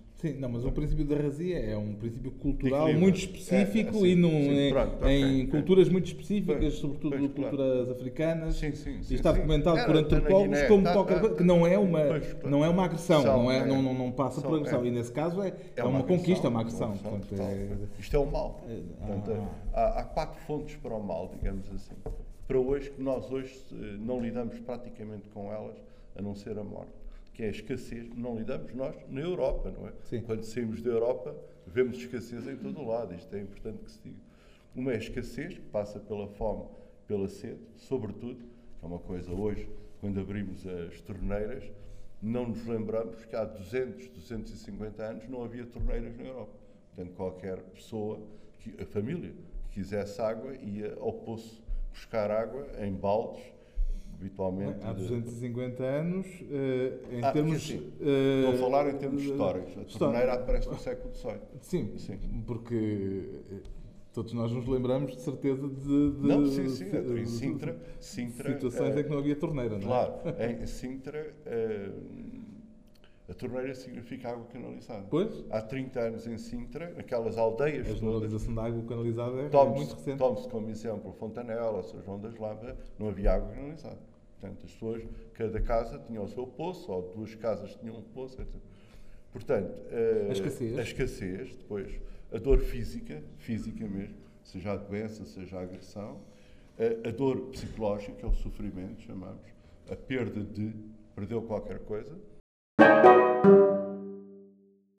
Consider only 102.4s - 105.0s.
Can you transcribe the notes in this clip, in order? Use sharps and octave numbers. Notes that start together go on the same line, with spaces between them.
A3 D#4 C#5 G5 G#5
F#4 B4 D#5
G3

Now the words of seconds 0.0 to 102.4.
Sim, não, mas o princípio da razia é um princípio cultural muito específico é, assim, e num, sim, em, pronto, em okay, culturas muito específicas, pois, sobretudo pois, culturas claro. africanas. Sim, sim, sim, e está documentado por antropólogos como tá, toca, tá, que não é uma, pois, claro. não é uma agressão, São, não, é, é, não, não, não passa por agressão. É. E nesse caso é, é uma, uma conquista, uma agressão. Portanto, é... Isto é o mal. É, portanto, ah. há, há quatro fontes para o mal, digamos assim. Para hoje, que nós hoje eh, não lidamos praticamente com elas, a não ser a morte que é a escassez, não lidamos nós na Europa, não é? Sim. Quando saímos da Europa, vemos escassez em todo o lado, isto é importante que se diga. Uma é a escassez, que passa pela fome, pela sede, sobretudo, que é uma coisa hoje, quando abrimos as torneiras, não nos lembramos que há 200, 250 anos não havia torneiras na Europa. Portanto, qualquer pessoa, a família, que quisesse água, ia ao poço buscar água em baldes habitualmente. Há 250 anos, uh, em ah, termos. Assim, uh, estou a falar em termos históricos. A torneira aparece no século XVIII. Sim, sim, porque todos nós nos lembramos de certeza de, de não, sim, sim, de, em Sintra, Sintra situações uh, em que não havia torneira, não é? Claro, em Sintra uh, a torneira significa água canalizada. Pois? Há 30 anos em Sintra, naquelas aldeias. A generalização da água canalizada é, muito recente. Tome-se como exemplo Fontanela, São João das Lavas, não havia água canalizada. Portanto, as pessoas, cada casa tinha o seu poço, ou duas casas tinham um poço, etc. Portanto, a escassez. a escassez, depois, a dor física, física mesmo, seja a doença, seja a agressão, a, a dor psicológica, o sofrimento, chamamos, a perda de, perdeu qualquer coisa,